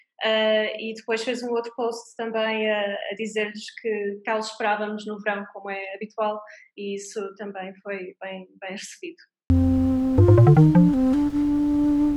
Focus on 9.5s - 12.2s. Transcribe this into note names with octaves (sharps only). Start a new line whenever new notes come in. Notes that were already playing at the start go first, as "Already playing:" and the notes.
Already playing: F2 C4
G2 F4
G#2
A#2
D3
D#3 D#4
F3 D4
C4
D4
D4